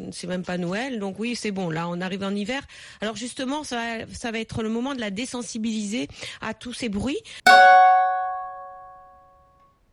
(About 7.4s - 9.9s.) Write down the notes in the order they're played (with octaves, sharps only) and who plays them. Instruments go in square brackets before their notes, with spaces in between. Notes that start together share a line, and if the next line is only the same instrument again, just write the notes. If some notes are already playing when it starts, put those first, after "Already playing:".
[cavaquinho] C#5 F#5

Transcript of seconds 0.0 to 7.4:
même pas Noël, donc oui c'est bon. Là on arrive en hiver. Alors justement ça va, ça va être le moment de la désensibiliser à tous ces bruits.